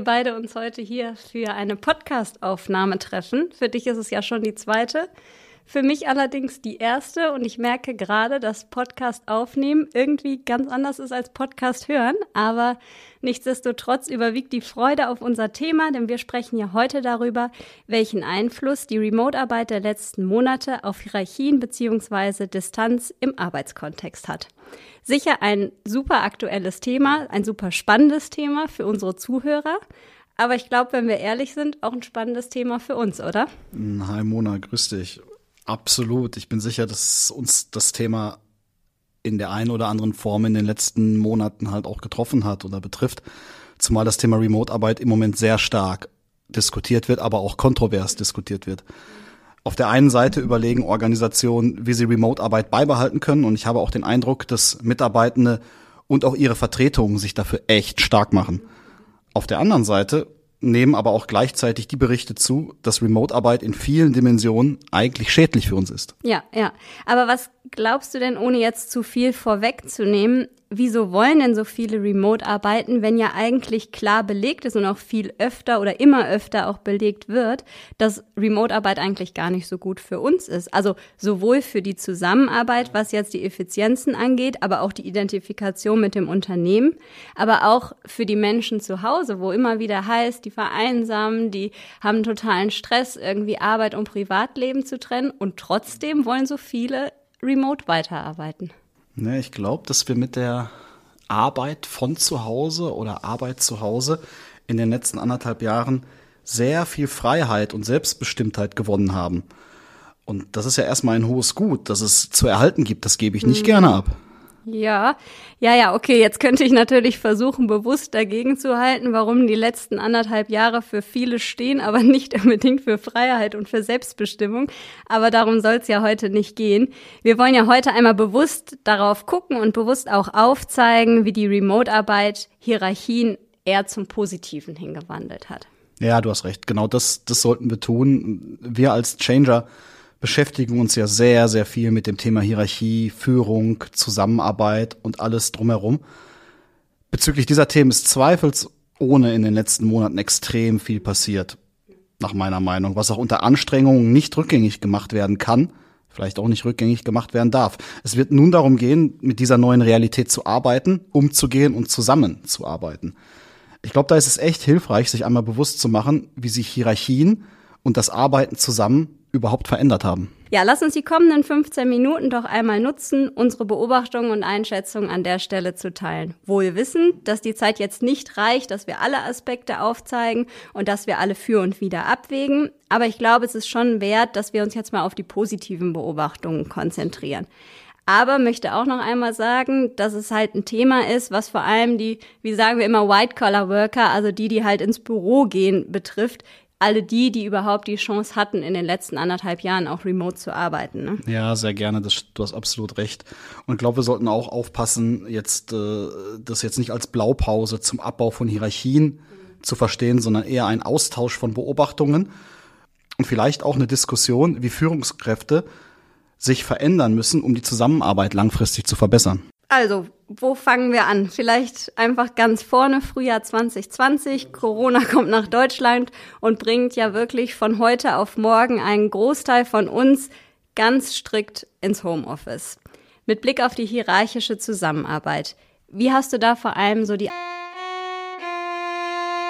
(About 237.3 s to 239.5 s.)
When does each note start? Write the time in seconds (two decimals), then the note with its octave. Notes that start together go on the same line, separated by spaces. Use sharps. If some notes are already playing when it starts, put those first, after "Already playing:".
Already playing: F4
237.75 F#4
238.40 F4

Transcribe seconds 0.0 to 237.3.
beide uns heute hier für eine Podcast-Aufnahme treffen. Für dich ist es ja schon die zweite. Für mich allerdings die erste und ich merke gerade, dass Podcast aufnehmen irgendwie ganz anders ist als Podcast hören. Aber nichtsdestotrotz überwiegt die Freude auf unser Thema, denn wir sprechen ja heute darüber, welchen Einfluss die Remote-Arbeit der letzten Monate auf Hierarchien bzw. Distanz im Arbeitskontext hat. Sicher ein super aktuelles Thema, ein super spannendes Thema für unsere Zuhörer. Aber ich glaube, wenn wir ehrlich sind, auch ein spannendes Thema für uns, oder? Hi Mona, grüß dich. Absolut. Ich bin sicher, dass uns das Thema in der einen oder anderen Form in den letzten Monaten halt auch getroffen hat oder betrifft. Zumal das Thema Remote-Arbeit im Moment sehr stark diskutiert wird, aber auch kontrovers diskutiert wird. Auf der einen Seite überlegen Organisationen, wie sie Remote-Arbeit beibehalten können. Und ich habe auch den Eindruck, dass Mitarbeitende und auch ihre Vertretungen sich dafür echt stark machen. Auf der anderen Seite nehmen aber auch gleichzeitig die Berichte zu, dass Remote-Arbeit in vielen Dimensionen eigentlich schädlich für uns ist. Ja, ja. Aber was glaubst du denn, ohne jetzt zu viel vorwegzunehmen, wieso wollen denn so viele Remote arbeiten, wenn ja eigentlich klar belegt ist und auch viel öfter oder immer öfter auch belegt wird, dass Remote-Arbeit eigentlich gar nicht so gut für uns ist? Also sowohl für die Zusammenarbeit, was jetzt die Effizienzen angeht, aber auch die Identifikation mit dem Unternehmen, aber auch für die Menschen zu Hause, wo immer wieder heißt, die vereinsamen, die haben totalen Stress, irgendwie Arbeit und Privatleben zu trennen und trotzdem wollen so viele remote weiterarbeiten. Ne, ich glaube, dass wir mit der Arbeit von zu Hause oder Arbeit zu Hause in den letzten anderthalb Jahren sehr viel Freiheit und Selbstbestimmtheit gewonnen haben. Und das ist ja erstmal ein hohes Gut, dass es zu erhalten gibt. Das gebe ich nicht mhm. gerne ab. Ja, ja, ja, okay. Jetzt könnte ich natürlich versuchen, bewusst dagegen zu halten, warum die letzten anderthalb Jahre für viele stehen, aber nicht unbedingt für Freiheit und für Selbstbestimmung. Aber darum soll es ja heute nicht gehen. Wir wollen ja heute einmal bewusst darauf gucken und bewusst auch aufzeigen, wie die Remote-Arbeit Hierarchien eher zum Positiven hingewandelt hat. Ja, du hast recht. Genau das, das sollten wir tun. Wir als Changer beschäftigen uns ja sehr, sehr viel mit dem Thema Hierarchie, Führung, Zusammenarbeit und alles drumherum. Bezüglich dieser Themen ist zweifelsohne in den letzten Monaten extrem viel passiert, nach meiner Meinung, was auch unter Anstrengungen nicht rückgängig gemacht werden kann, vielleicht auch nicht rückgängig gemacht werden darf. Es wird nun darum gehen, mit dieser neuen Realität zu arbeiten, umzugehen und zusammenzuarbeiten. Ich glaube, da ist es echt hilfreich, sich einmal bewusst zu machen, wie sich Hierarchien und das Arbeiten zusammen überhaupt verändert haben. Ja, lass uns die kommenden 15 Minuten doch einmal nutzen, unsere Beobachtungen und Einschätzungen an der Stelle zu teilen. Wohl wissend, dass die Zeit jetzt nicht reicht, dass wir alle Aspekte aufzeigen und dass wir alle für und wieder abwägen. Aber ich glaube, es ist schon wert, dass wir uns jetzt mal auf die positiven Beobachtungen konzentrieren. Aber möchte auch noch einmal sagen, dass es halt ein Thema ist, was vor allem die, wie sagen wir immer, White-Collar-Worker, also die, die halt ins Büro gehen, betrifft alle die, die überhaupt die Chance hatten, in den letzten anderthalb Jahren auch remote zu arbeiten. Ne? Ja, sehr gerne. Das, du hast absolut recht. Und ich glaube, wir sollten auch aufpassen, jetzt äh, das jetzt nicht als Blaupause zum Abbau von Hierarchien mhm. zu verstehen, sondern eher ein Austausch von Beobachtungen und vielleicht auch eine Diskussion, wie Führungskräfte sich verändern müssen, um die Zusammenarbeit langfristig zu verbessern. Also, wo fangen wir an? Vielleicht einfach ganz vorne, Frühjahr 2020. Corona kommt nach Deutschland und bringt ja wirklich von heute auf morgen einen Großteil von uns ganz strikt ins Homeoffice. Mit Blick auf die hierarchische Zusammenarbeit. Wie hast du da vor allem so die